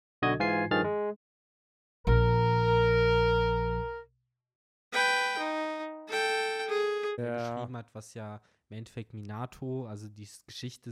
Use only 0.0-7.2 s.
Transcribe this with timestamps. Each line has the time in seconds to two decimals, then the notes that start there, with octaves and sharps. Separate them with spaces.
0.22 B1 D3 F#4 D#5 D#6 G#6
0.39 G#2 E3 F4 G#5 G#6 C7
0.71 G2 D#3 F3 G#4 F6 A6
0.84 G#3
2.07 A#1 A#4
4.92 B4 G5
5.38 D#4
6.08 A4 G5
6.68 G#4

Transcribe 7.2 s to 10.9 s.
er geschrieben hat, was ja im Endeffekt Minato, also die Geschichte